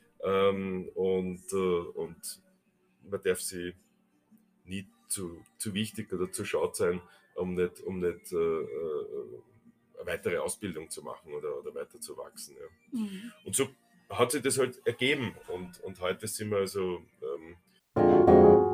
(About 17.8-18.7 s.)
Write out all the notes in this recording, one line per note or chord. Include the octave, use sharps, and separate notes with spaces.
F2 D3 G#3 F4
F#4
F2 D3 G#3 F#4
G#4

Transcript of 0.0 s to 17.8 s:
ähm, und, äh, und man darf sie nie zu, zu wichtig oder zu schaut sein, um nicht, um nicht äh, äh, eine weitere Ausbildung zu machen oder, oder weiter zu wachsen. Ja. Mhm. Und so hat sich das halt ergeben und, und heute sind wir also ähm,